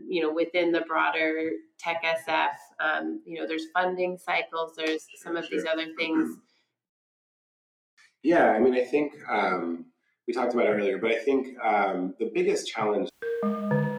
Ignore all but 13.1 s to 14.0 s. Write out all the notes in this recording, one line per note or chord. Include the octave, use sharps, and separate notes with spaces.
A#4
G#3
D3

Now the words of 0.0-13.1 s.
you know within the broader tech SF? Um, you know, there's funding cycles, there's some of these other things. Yeah, I mean, I think um, we talked about it earlier, but I think um, the biggest challenge